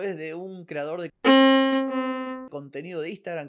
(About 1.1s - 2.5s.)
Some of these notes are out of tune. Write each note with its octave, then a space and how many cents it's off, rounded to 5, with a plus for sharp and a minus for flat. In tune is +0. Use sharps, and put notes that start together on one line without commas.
C4 +40
C4 -20